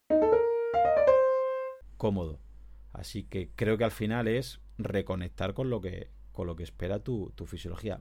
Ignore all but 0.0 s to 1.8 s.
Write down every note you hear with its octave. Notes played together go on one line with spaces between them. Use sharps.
D#4
A4
A#4
F5
D#5
D5
C5